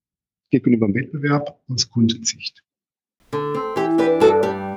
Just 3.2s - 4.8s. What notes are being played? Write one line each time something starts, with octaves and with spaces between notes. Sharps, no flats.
D3
C4
E3 G4
D4 G4 B4
G2 F#4 A4
G3 G4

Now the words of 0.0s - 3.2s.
gegenüber dem Wettbewerb aus Kundensicht?